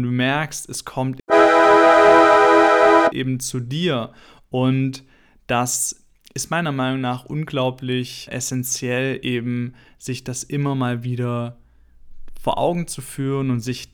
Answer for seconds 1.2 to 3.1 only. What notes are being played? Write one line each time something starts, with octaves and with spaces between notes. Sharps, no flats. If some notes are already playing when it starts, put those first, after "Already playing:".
E4 G#4 B4 D#5 E5 G5